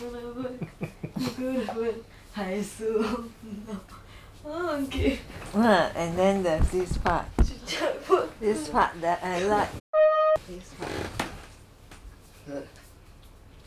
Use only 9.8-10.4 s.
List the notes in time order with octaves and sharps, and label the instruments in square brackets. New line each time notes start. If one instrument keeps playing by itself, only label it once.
[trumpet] D#5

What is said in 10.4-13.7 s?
This part.